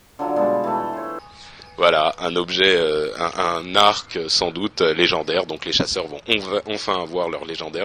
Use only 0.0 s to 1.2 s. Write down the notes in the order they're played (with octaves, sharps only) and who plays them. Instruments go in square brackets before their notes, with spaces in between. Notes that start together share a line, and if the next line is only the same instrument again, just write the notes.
[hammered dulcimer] D3 F#3 F4
B2 G3 G#3 A5
E3 A3
C5 C#5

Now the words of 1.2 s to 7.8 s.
Voilà, un objet, euh, un, arc sans doute légendaire. Donc les chasseurs vont enfin avoir leur légendaire.